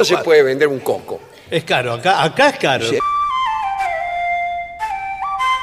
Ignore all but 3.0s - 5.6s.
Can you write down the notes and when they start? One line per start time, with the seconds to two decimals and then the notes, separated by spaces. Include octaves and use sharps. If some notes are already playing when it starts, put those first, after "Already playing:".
Already playing: D6
3.30 C6
3.46 A5
3.63 G5
3.78 G5
3.86 F5
3.93 E5
4.00 F5
4.80 A5
4.91 G5
5.23 D6
5.38 C6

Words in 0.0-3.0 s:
se puede vender un coco? Es caro, acá, acá es caro. sí,